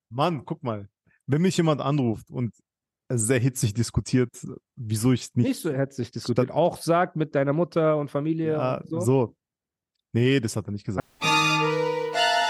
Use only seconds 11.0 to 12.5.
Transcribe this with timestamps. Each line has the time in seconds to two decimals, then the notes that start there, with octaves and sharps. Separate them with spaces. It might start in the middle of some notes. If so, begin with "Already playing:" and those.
11.23 D#3 A5 D6 D#6 F6
11.61 A#4 B4
12.14 E5 F5 A5 A#5 F#6 A6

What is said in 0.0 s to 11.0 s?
Mann, guck mal. Wenn mich jemand anruft und sehr hitzig diskutiert, wieso ich nicht. Nicht so hitzig diskutiert. Auch sagt mit deiner Mutter und Familie. Ja, und so. so. Nee, das hat er nicht gesagt.